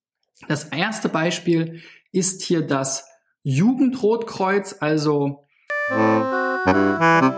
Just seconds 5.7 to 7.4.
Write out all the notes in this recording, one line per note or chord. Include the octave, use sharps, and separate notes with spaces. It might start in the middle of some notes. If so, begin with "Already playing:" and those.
Already playing: D5
A2 C4
F#4
F#2
G2 E4
E3
G3
C3